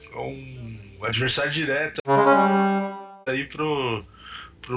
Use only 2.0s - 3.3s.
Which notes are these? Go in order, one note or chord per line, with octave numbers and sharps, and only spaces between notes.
C#3
G#3
C#4
G3